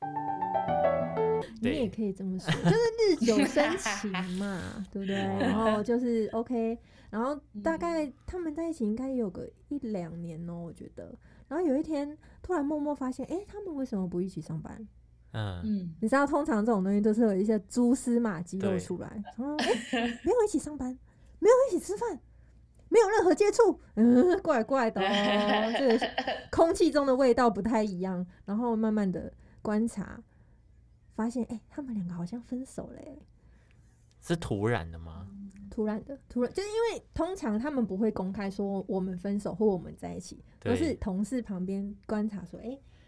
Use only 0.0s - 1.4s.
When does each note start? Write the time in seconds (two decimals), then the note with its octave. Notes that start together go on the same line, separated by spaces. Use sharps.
0.01 D3 G5
0.16 A5
0.28 G5
0.35 F#3
0.41 A5
0.54 E5 G5
0.68 E2 D5 F#5
0.84 C#5 E5
1.00 E2
1.17 A4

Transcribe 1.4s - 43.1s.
你也可以这么说，就是日久生情嘛，对不对？然后就是 OK，然后大概他们在一起应该也有个一两年哦，我觉得。然后有一天突然默默发现，哎，他们为什么不一起上班？嗯，嗯，你知道，通常这种东西都是有一些蛛丝马迹露出来。然后，哎、没有一起上班，没有一起吃饭，没有任何接触，嗯， 怪怪的哦。这个空气中的味道不太一样。然后慢慢的观察，发现，哎、他们两个好像分手了、哎是突然的吗？突然的，突然就是因为通常他们不会公开说我们分手或我们在一起，都是同事旁边观察说，哎、